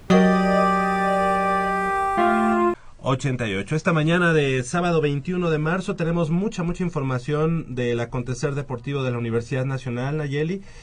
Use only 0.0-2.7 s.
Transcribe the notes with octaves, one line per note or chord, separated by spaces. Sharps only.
F#3 G4 A#4 D5 D#5 D#6
A3 F4 E5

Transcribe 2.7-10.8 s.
88. Esta mañana de sábado 21 de marzo tenemos mucha, mucha información del acontecer deportivo de la Universidad Nacional, Nayeli.